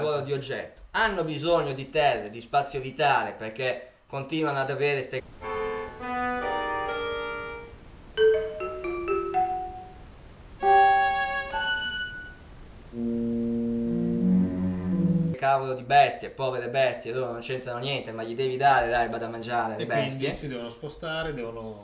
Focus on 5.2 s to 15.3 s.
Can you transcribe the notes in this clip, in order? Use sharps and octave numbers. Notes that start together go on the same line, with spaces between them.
B2 G#3 C4 A4
B3
D#4 G4 G#4 A#4 D5
D4 G#4 A#4
A4
D#5
F#4
F4
G4
F#5
G4 C#5
A5 F#6
A#2
F3
F#2
E3